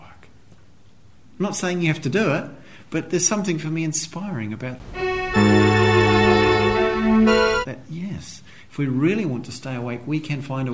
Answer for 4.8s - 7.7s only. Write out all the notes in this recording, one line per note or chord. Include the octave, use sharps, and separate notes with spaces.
F#4
G#2 A4 A6
A3
A3 B4 F6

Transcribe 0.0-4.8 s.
work. I'm not saying you have to do it, but there's something for me inspiring about